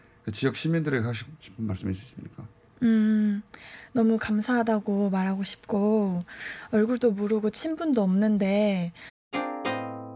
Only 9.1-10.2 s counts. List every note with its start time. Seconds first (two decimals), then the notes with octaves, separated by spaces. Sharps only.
9.33 C4 D4 F4 G#4 A#4 A#5
9.65 A2 B3 C4 D#5 F5